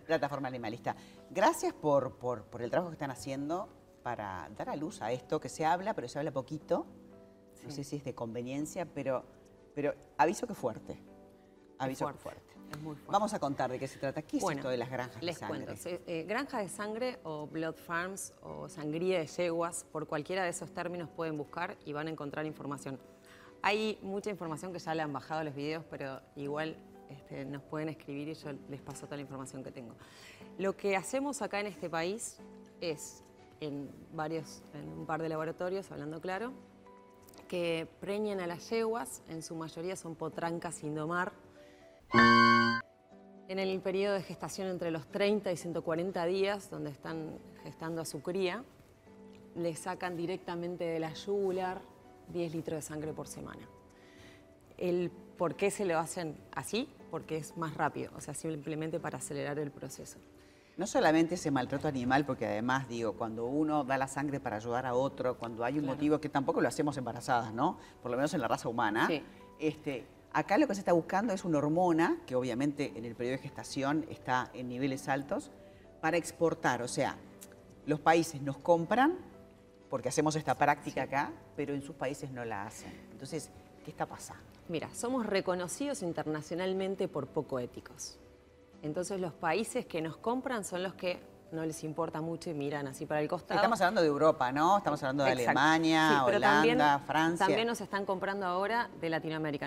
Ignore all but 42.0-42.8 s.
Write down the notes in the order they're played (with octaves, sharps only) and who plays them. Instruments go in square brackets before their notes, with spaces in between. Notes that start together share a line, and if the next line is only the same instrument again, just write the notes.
[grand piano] A#2 A6 [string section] C6 F#6 G6 [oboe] C#6